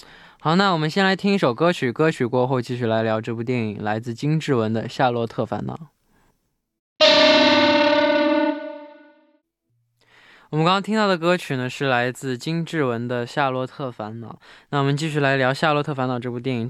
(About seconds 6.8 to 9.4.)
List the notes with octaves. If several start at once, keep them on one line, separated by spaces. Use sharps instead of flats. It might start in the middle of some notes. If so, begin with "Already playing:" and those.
D4 D#4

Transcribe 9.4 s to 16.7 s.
我们刚刚听到的歌曲呢，是来自金志文的《夏洛特烦恼》。那我们继续来聊《夏洛特烦恼》这部电影。